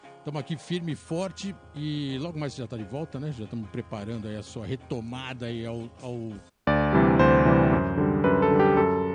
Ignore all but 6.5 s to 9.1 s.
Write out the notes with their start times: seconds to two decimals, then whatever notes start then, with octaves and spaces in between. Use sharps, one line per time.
6.67 D2 D5
6.93 C3 E3 G3
7.19 D2 C5
7.45 C3 E3 G3
7.72 F#2
7.97 D3 G3
8.24 F#2 B4
8.42 A4
8.51 D3 G3
8.60 G4
8.77 F#2 A4